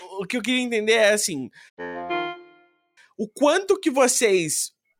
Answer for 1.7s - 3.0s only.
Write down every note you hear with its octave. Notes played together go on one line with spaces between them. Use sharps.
F2
F3
D#3 F4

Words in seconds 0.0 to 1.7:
o que eu queria entender é assim,